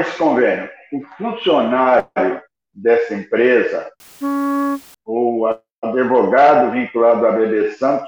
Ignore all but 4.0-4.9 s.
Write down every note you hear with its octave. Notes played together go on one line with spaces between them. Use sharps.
C#4